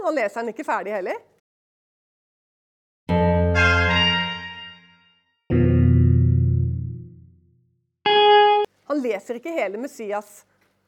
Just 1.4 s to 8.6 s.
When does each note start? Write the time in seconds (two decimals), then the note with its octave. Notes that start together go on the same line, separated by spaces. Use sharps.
3.09 F2
3.55 C5 F5 G#5
3.88 A#4 A#5
5.50 F2 B2 D#3 F3
8.06 G#4